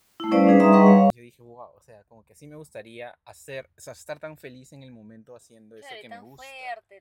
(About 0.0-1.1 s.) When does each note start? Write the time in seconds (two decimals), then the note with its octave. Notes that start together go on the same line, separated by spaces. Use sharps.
0.20 A3 E4
0.31 G3 C#4 B4 C5 D5 F5
0.47 D4 D#4 G#4 B4
0.60 G3 E5 A#5 C6 D#6
0.73 G3 G#4 B4 D#5 F#5 C#6
0.86 C#5 F5